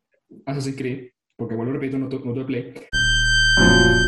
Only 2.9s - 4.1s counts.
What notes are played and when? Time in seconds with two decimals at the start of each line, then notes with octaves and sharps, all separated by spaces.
2.93 D#1 G6
3.57 F#2 A#2 F3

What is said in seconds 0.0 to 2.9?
Assassin's Creed, porque vuelvo repito, no, no tuve Play,